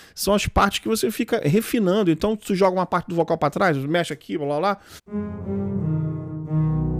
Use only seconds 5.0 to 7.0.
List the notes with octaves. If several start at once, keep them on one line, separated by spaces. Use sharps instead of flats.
G1 F2 C3 G#3
G3
D#3
B1 B2 D#3